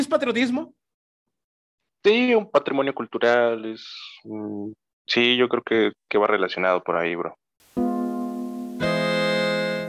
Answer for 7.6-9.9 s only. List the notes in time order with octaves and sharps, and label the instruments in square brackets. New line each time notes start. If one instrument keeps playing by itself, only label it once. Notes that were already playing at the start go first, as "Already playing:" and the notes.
[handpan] G#3 F4 [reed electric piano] B3
[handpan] E3 E4 D#5 [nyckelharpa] G#3 C5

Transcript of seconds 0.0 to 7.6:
es patriotismo, Sí, un patrimonio cultural es... sí, yo creo que, que va relacionado por ahí, bro.